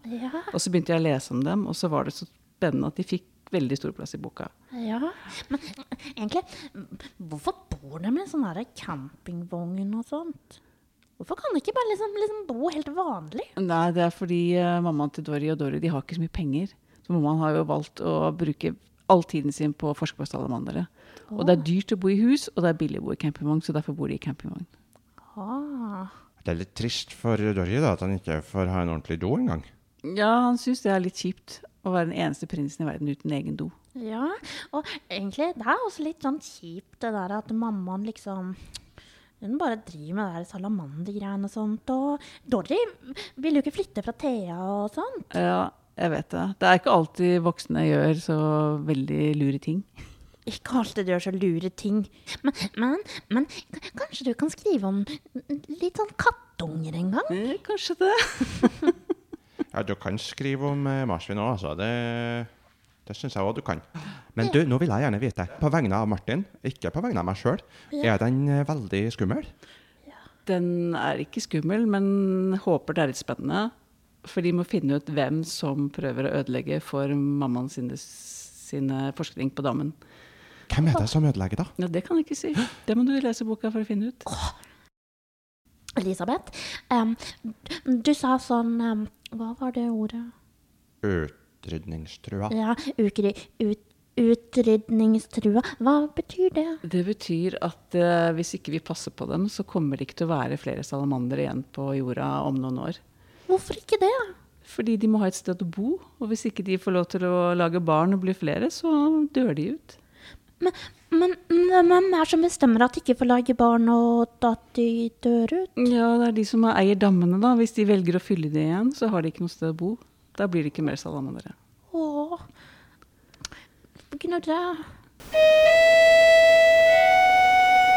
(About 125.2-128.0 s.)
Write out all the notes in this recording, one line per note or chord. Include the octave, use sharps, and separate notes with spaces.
D#5
E5
F#5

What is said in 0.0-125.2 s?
Ja, Og så begynte jeg å lese om dem, og så var det så spennende at de fikk veldig stor plass i boka. ja. Men egentlig, hvorfor bor de med en sånn campingvogn og sånt? Hvorfor kan de ikke bare liksom, liksom bo helt vanlig? Nei, det er fordi eh, mammaen til Dory og Dory de har ikke så mye penger. Så mammaen har jo valgt å bruke all tiden sin på å forske på salamandere. Og det er dyrt å bo i hus, og det er billig å bo i campingvogn, så derfor bor de i campingvogn. Ah. Det er litt trist for Dorje da, at han ikke får ha en ordentlig do engang. Ja, han syns det er litt kjipt å være den eneste prinsen i verden uten egen do. Ja, og egentlig, det er også litt sånn kjipt det der at mammaen liksom hun bare driver med det der salamandergreiene og sånt. Og Dorry vil jo ikke flytte fra Thea og sånt. Ja, jeg vet det. Det er ikke alltid voksne gjør så veldig lure ting. Ikke alltid gjør så lure ting. Men, men, men kanskje du kan skrive om litt sånn kattunger en gang? Eh, kanskje det. Ja, du kan skrive om eh, marsvin òg, altså. Det, det syns jeg òg du kan. Men du, nå vil jeg gjerne vite, på vegne av Martin, ikke på vegne av meg sjøl, er den eh, veldig skummel? Den er ikke skummel, men håper det er litt spennende. For de må finne ut hvem som prøver å ødelegge for mammaen sine, sine forskning på dammen. Hvem er det som ødelegger, da? Ja, Det kan jeg ikke si. Det må du lese boka for å finne ut. Elisabeth, um, du sa sånn um, Hva var det ordet? Utrydningstrua. Ja, ukry, ut, utrydningstrua. Hva betyr det? Det betyr at uh, hvis ikke vi passer på dem, så kommer det ikke til å være flere salamandere igjen på jorda om noen år. Hvorfor ikke det? Fordi de må ha et sted å bo. Og hvis ikke de får lov til å lage barn og bli flere, så dør de ut. Men, men men hvem er det som bestemmer at de ikke får lage barn, og at de dør ut? Ja, det er de som eier dammene, da. Hvis de velger å fylle det igjen, så har de ikke noe sted å bo. Da blir det ikke mer salamandere. Åh. Gnurre.